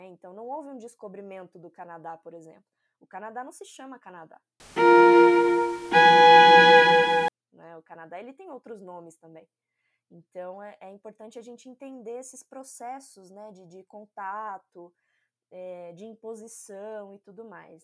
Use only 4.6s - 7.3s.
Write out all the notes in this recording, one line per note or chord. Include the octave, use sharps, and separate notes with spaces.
F4 A#4
B4 G#5